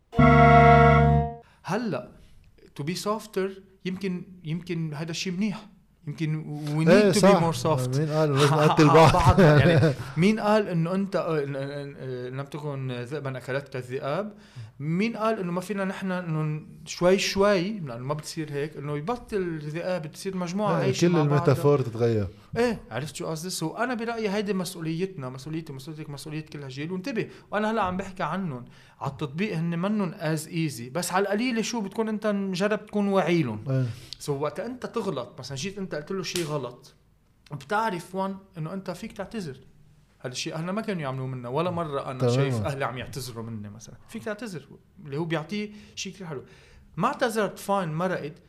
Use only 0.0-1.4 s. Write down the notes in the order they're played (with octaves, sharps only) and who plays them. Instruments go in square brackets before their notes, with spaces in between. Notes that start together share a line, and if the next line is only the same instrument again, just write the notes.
[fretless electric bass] D2 B3 [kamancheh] A#3 [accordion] E5 F5 C#6